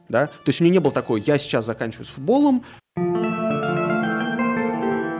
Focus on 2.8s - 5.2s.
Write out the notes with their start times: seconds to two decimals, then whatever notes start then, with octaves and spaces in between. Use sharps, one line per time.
2.97 F3
3.15 A3
3.24 E5
3.33 A3
3.50 D3 E5
3.63 F5
3.68 F3
3.77 E5
3.85 A3 F5
4.03 E3 G5
4.21 A#3 G5
4.39 A#3 C5
4.56 A#3 A4
4.73 E3
4.83 G4
4.92 E3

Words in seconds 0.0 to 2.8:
да, то есть у него не было такой, я сейчас заканчиваю с футболом,